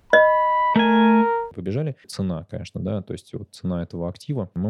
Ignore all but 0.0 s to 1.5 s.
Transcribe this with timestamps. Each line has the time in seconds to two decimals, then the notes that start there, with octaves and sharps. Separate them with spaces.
0.13 D#5 B5
0.76 A3 A#4 G#5